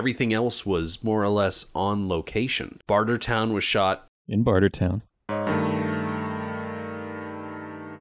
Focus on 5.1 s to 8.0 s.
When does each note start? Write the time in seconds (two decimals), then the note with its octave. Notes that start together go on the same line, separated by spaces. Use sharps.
5.29 G#2 C#5 D#5
5.47 G2 D#3 A3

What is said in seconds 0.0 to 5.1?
Everything else was more or less on location. Bartertown was shot In Bartertown.